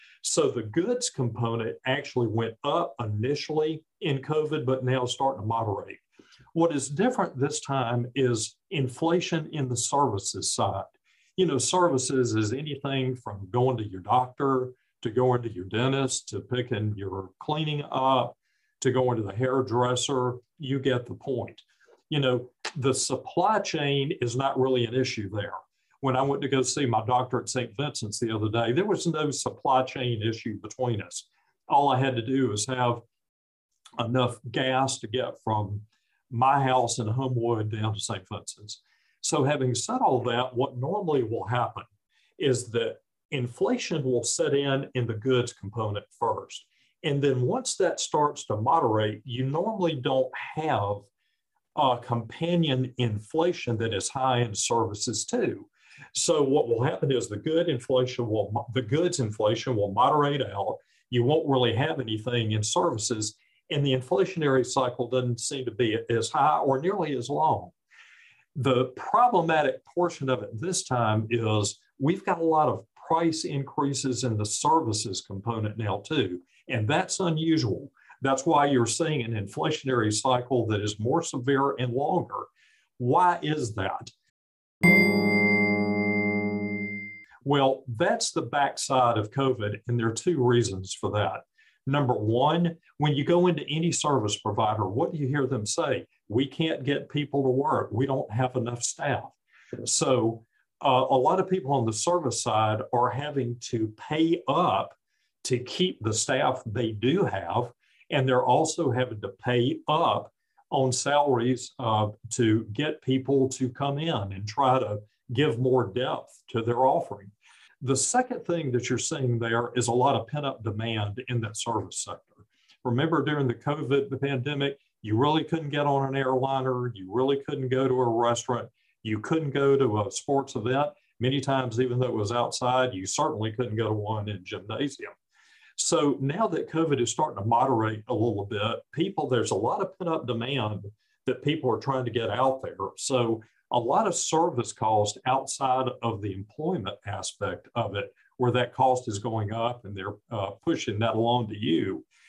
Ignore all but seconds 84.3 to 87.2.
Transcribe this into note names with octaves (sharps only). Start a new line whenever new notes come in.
G#2 F3 G3 C7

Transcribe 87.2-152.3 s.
Well, that's the backside of COVID, and there are two reasons for that. Number one, when you go into any service provider, what do you hear them say? We can't get people to work. We don't have enough staff. So, uh, a lot of people on the service side are having to pay up to keep the staff they do have. And they're also having to pay up on salaries uh, to get people to come in and try to give more depth to their offering. The second thing that you're seeing there is a lot of pent up demand in that service sector. Remember, during the COVID pandemic, you really couldn't get on an airliner, you really couldn't go to a restaurant, you couldn't go to a sports event. Many times, even though it was outside, you certainly couldn't go to one in gymnasium. So now that COVID is starting to moderate a little bit, people, there's a lot of pent up demand that people are trying to get out there. So a lot of service cost outside of the employment aspect of it, where that cost is going up and they're uh, pushing that along to you,